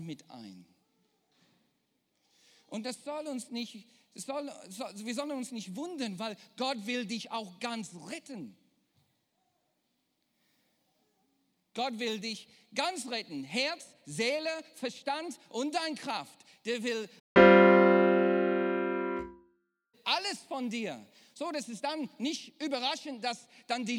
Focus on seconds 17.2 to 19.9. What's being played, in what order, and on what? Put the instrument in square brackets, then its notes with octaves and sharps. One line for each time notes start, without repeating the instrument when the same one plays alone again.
[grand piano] G3 C4 F4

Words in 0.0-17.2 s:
mit ein. Und das soll uns nicht, das soll, wir sollen uns nicht wundern, weil Gott will dich auch ganz retten. Gott will dich ganz retten. Herz, Seele, Verstand und dein Kraft. Der will